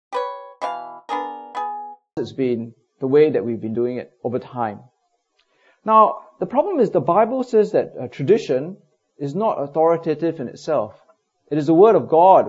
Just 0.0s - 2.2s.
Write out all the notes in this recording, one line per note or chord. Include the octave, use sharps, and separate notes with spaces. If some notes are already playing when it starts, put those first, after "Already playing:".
G4 B4 C#5
B2 E3 F5
B3 D4 G#4 A#4
B3 G#4